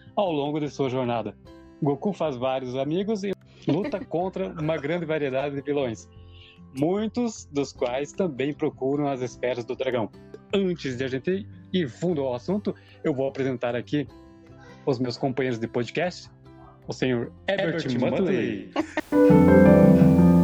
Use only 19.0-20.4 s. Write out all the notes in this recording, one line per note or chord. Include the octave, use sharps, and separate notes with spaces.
D4 B4
F2 A4
G3 C5
E3 D5
F2
F2
F3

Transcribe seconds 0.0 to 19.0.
ao longo de sua jornada. Goku faz vários amigos e luta contra uma grande variedade de vilões, muitos dos quais também procuram as esferas do dragão. Antes de a gente ir fundo ao assunto, eu vou apresentar aqui os meus companheiros de podcast, o senhor Herbert, Muttley.